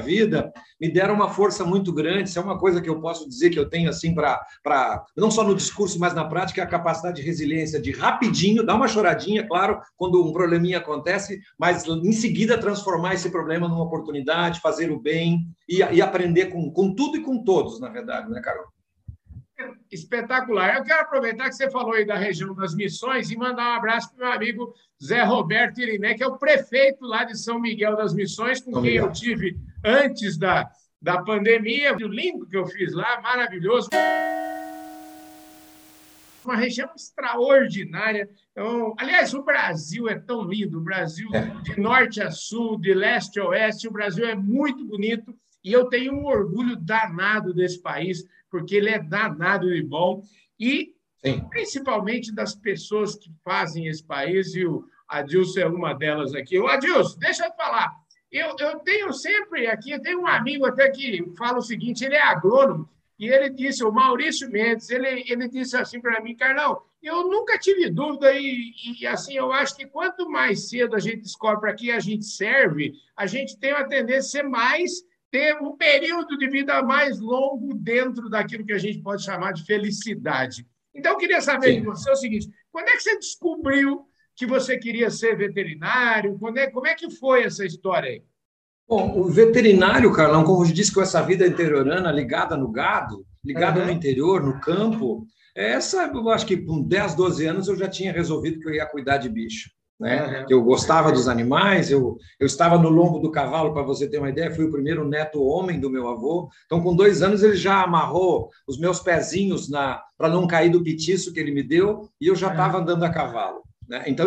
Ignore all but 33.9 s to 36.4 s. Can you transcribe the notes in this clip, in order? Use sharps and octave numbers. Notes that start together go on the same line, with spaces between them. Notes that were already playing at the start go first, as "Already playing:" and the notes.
D#4 F#4 E5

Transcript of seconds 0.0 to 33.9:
vida, me deram uma força muito grande. Isso é uma coisa que eu posso dizer que eu tenho, assim, para, não só no discurso, mas na prática, a capacidade de resiliência, de rapidinho, dar uma choradinha, claro, quando um probleminha acontece, mas em seguida transformar esse problema numa oportunidade, fazer o bem e, e aprender com, com tudo e com todos, na verdade, né, Carol? Espetacular. Eu quero aproveitar que você falou aí da região das Missões e mandar um abraço para o meu amigo Zé Roberto Iriné, que é o prefeito lá de São Miguel das Missões, com quem eu tive antes da, da pandemia. O lindo que eu fiz lá, maravilhoso,